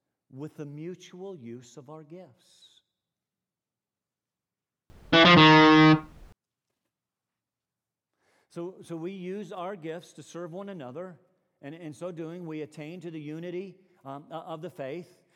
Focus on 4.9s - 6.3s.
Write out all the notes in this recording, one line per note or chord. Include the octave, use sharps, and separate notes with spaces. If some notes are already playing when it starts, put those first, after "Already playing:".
E3
F3
D#3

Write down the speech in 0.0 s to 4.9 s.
with the mutual use of our gifts.